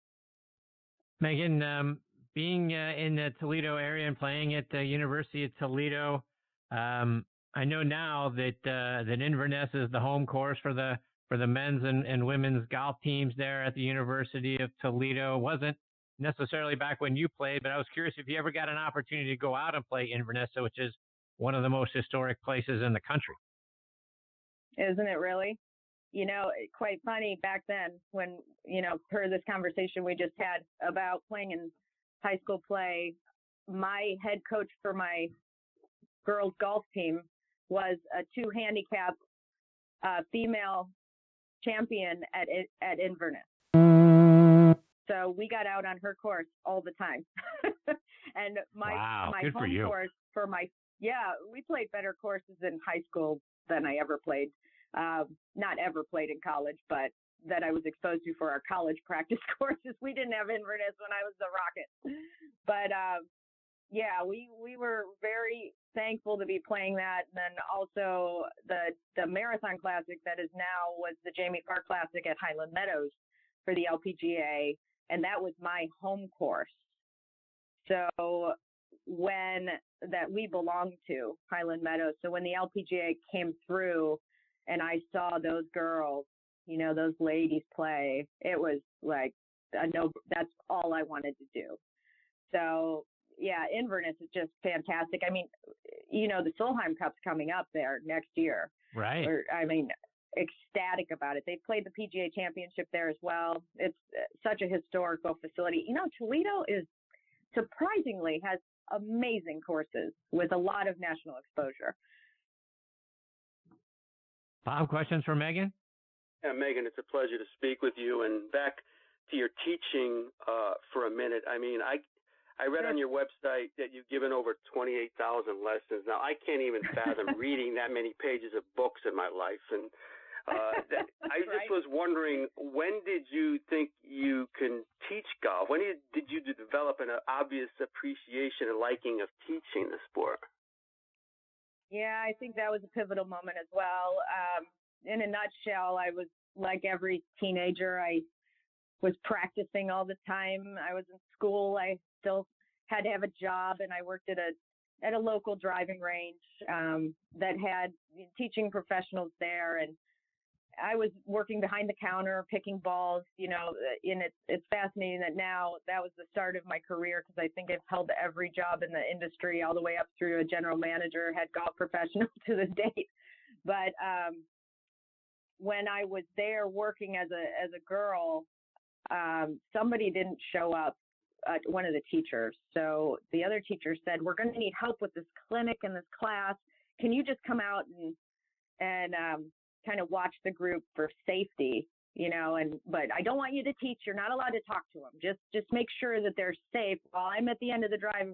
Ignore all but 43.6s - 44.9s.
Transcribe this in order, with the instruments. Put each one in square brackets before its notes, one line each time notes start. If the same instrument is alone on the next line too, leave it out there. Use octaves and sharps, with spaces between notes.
[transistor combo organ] E3